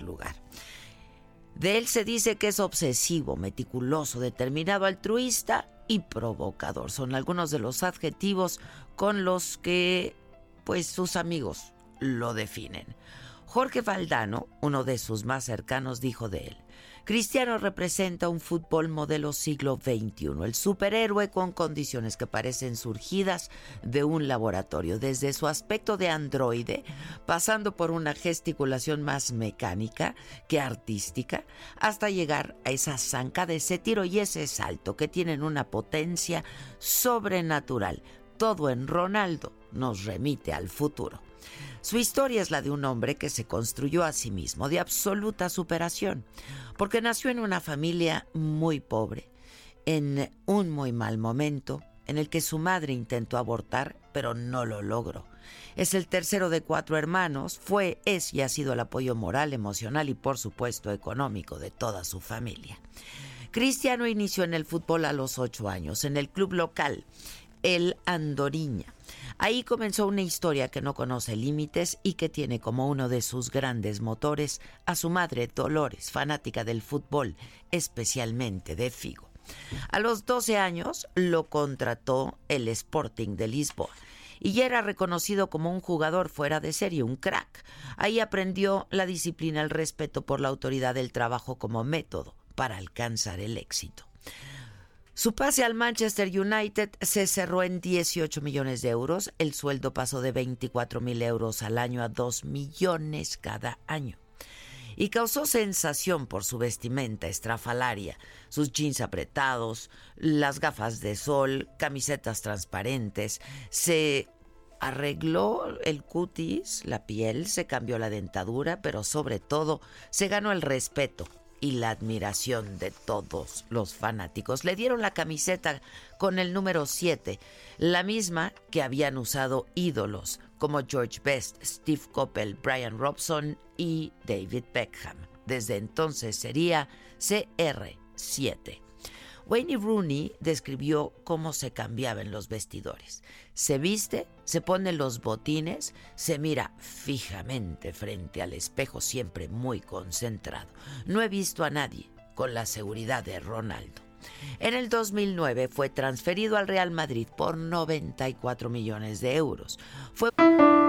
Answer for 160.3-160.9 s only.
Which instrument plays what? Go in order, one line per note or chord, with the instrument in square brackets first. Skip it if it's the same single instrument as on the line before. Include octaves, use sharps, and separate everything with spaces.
[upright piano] E4
D4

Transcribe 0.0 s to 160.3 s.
lugar. De él se dice que es obsesivo, meticuloso, determinado, altruista y provocador. Son algunos de los adjetivos con los que pues sus amigos lo definen. Jorge Valdano, uno de sus más cercanos, dijo de él, Cristiano representa un fútbol modelo siglo XXI, el superhéroe con condiciones que parecen surgidas de un laboratorio, desde su aspecto de androide, pasando por una gesticulación más mecánica que artística, hasta llegar a esa zanca de ese tiro y ese salto que tienen una potencia sobrenatural. Todo en Ronaldo nos remite al futuro. Su historia es la de un hombre que se construyó a sí mismo, de absoluta superación, porque nació en una familia muy pobre, en un muy mal momento, en el que su madre intentó abortar, pero no lo logró. Es el tercero de cuatro hermanos, fue, es y ha sido el apoyo moral, emocional y por supuesto económico de toda su familia. Cristiano inició en el fútbol a los ocho años, en el club local, el Andoriña. Ahí comenzó una historia que no conoce límites y que tiene como uno de sus grandes motores a su madre Dolores, fanática del fútbol, especialmente de Figo. A los 12 años lo contrató el Sporting de Lisboa y ya era reconocido como un jugador fuera de serie, un crack. Ahí aprendió la disciplina, el respeto por la autoridad del trabajo como método para alcanzar el éxito. Su pase al Manchester United se cerró en 18 millones de euros. El sueldo pasó de 24 mil euros al año a 2 millones cada año. Y causó sensación por su vestimenta estrafalaria, sus jeans apretados, las gafas de sol, camisetas transparentes. Se arregló el cutis, la piel, se cambió la dentadura, pero sobre todo se ganó el respeto y la admiración de todos los fanáticos. Le dieron la camiseta con el número 7, la misma que habían usado ídolos como George Best, Steve Coppell, Brian Robson y David Beckham. Desde entonces sería CR7. Wayne Rooney describió cómo se cambiaban los vestidores. Se viste, se pone los botines, se mira fijamente frente al espejo, siempre muy concentrado. No he visto a nadie con la seguridad de Ronaldo. En el 2009 fue transferido al Real Madrid por 94 millones de euros. Fue